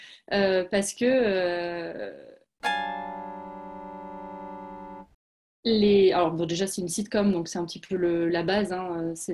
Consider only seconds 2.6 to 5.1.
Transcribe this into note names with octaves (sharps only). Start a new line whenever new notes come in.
F#3 G3 D4 F5 G#5 A5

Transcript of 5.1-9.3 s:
les... Alors déjà, c'est une sitcom, donc c'est un petit peu le, la base, hein, c'est